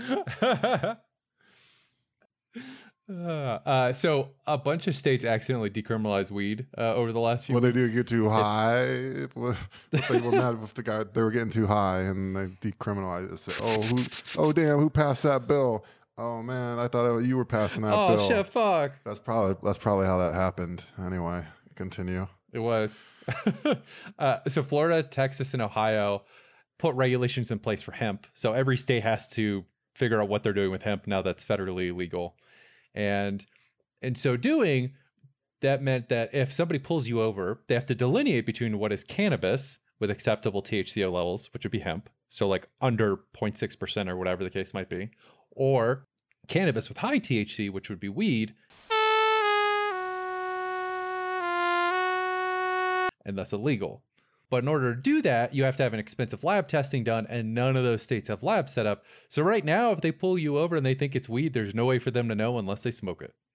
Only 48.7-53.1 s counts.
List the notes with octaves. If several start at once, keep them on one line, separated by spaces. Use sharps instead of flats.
A4
G#4
F#4
F4
F#4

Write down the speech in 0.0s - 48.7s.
Uh, uh, so a bunch of states accidentally decriminalized weed uh, over the last few. well, they do get too high. If, if they were mad if the guy they were getting too high and they decriminalized it. Say, oh, who? Oh, damn! Who passed that bill? Oh man, I thought you were passing that Oh bill. shit! Fuck. That's probably that's probably how that happened. Anyway, continue. It was. uh, so Florida, Texas, and Ohio put regulations in place for hemp. So every state has to figure out what they're doing with hemp now that's federally legal. And in so doing, that meant that if somebody pulls you over, they have to delineate between what is cannabis with acceptable THCO levels, which would be hemp, so like under 0.6% or whatever the case might be, or cannabis with high THC, which would be weed